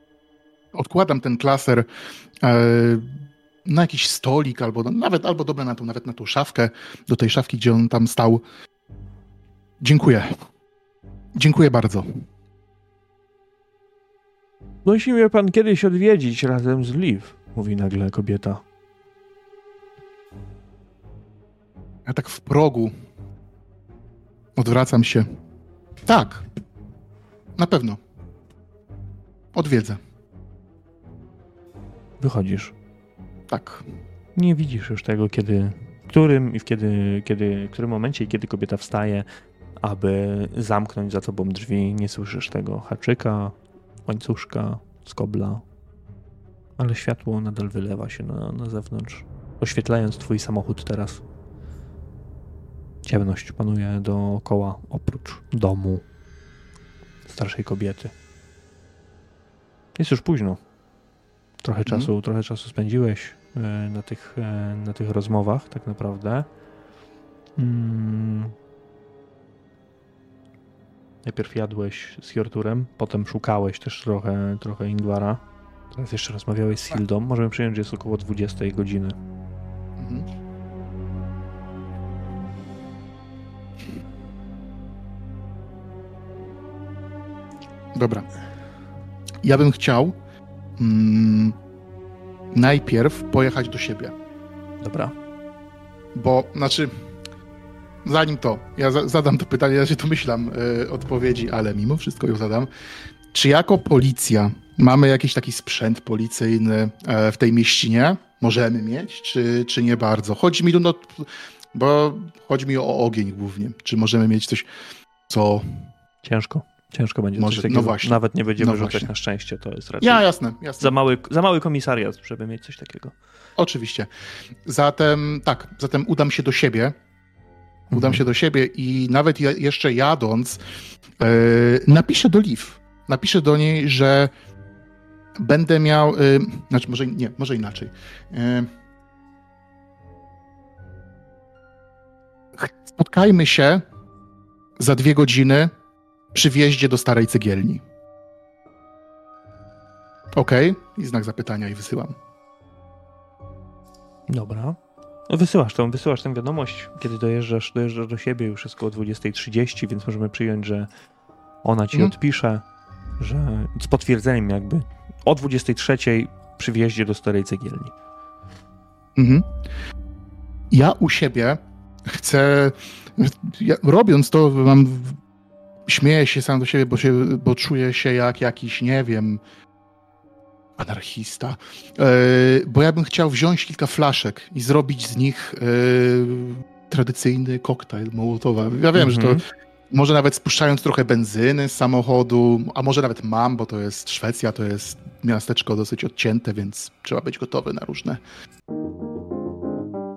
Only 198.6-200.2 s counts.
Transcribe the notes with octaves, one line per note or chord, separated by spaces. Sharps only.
D#3 A#3 D#4
F2
D#3 A#3 D#4
F2
D3 G#3 C4 F4
F2
D3 G#3 C4 F4
G#2
G3 D4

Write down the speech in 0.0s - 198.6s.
Odkładam ten klaser e, na jakiś stolik, albo nawet, albo dobra, na tą, nawet na tą szafkę, do tej szafki, gdzie on tam stał. Dziękuję. Dziękuję bardzo. Musi mnie pan kiedyś odwiedzić razem z Liv, mówi nagle kobieta. Ja tak w progu odwracam się. Tak. Na pewno. Odwiedzę. Wychodzisz. Tak. Nie widzisz już tego, kiedy, którym i w kiedy, kiedy, którym momencie i kiedy kobieta wstaje, aby zamknąć za tobą drzwi. Nie słyszysz tego haczyka, łańcuszka, skobla, ale światło nadal wylewa się na, na zewnątrz, oświetlając twój samochód teraz. Ciemność panuje dookoła, oprócz domu. starszej kobiety. Jest już późno. Trochę mhm. czasu, trochę czasu spędziłeś e, na tych, e, na tych rozmowach, tak naprawdę. Hmm. Najpierw jadłeś z Jorturem, potem szukałeś też trochę, trochę Ingwara. Teraz jeszcze rozmawiałeś z Hildą. Możemy przyjąć, że jest około 20 godziny. Mhm. Dobra. Ja bym chciał mm, najpierw pojechać do siebie. Dobra. Bo, znaczy, zanim to, ja za, zadam to pytanie, ja się domyślam y, odpowiedzi, ale mimo wszystko ją zadam. Czy jako policja mamy jakiś taki sprzęt policyjny e, w tej mieścinie? Możemy mieć, czy, czy nie bardzo? Chodzi mi tu, no, bo chodzi mi o ogień głównie. Czy możemy mieć coś, co... Ciężko. Ciężko będzie Może, coś takiego. No właśnie. Nawet nie będziemy no rzucać właśnie. na szczęście, to jest raczej... Ja, jasne, jasne. Za mały, za mały komisariat, żeby mieć coś takiego. Oczywiście. Zatem, tak, zatem udam się do siebie. Udam mhm. się do siebie i nawet ja, jeszcze jadąc, yy, napiszę do Liv. Napiszę do niej, że będę miał, yy, znaczy może nie, może inaczej. Yy, spotkajmy się za dwie godziny przy wjeździe do starej cegielni. Okej, okay. i znak zapytania i wysyłam. Dobra. No wysyłasz tą, wysyłasz tę wiadomość, kiedy dojeżdżasz, dojeżdżasz do siebie, już jest około 20.30, więc możemy przyjąć, że ona ci hmm. odpisze, że z potwierdzeniem jakby o 23.00 przy wjeździe do starej cegielni. Mhm. Ja u siebie chcę, ja, robiąc to, mam śmieję się sam do siebie, bo, się, bo czuję się jak jakiś, nie wiem, anarchista. Yy, bo ja bym chciał wziąć kilka flaszek i zrobić z nich yy, tradycyjny koktajl Mołotowa. Ja wiem, że to mhm. może nawet spuszczając trochę benzyny z samochodu, a może nawet mam, bo to jest Szwecja, to jest miasteczko dosyć odcięte, więc trzeba być gotowy na różne